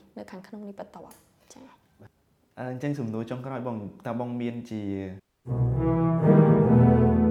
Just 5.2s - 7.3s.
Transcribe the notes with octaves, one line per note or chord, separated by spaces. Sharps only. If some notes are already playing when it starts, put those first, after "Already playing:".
C2 B2
E3
A#2 D#3 E3 G3 G#3 A#3
E2 B2 A3 B3